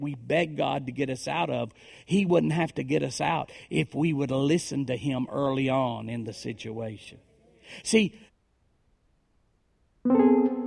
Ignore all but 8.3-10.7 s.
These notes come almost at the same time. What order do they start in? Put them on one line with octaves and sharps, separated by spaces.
B3 C4 A4 G#4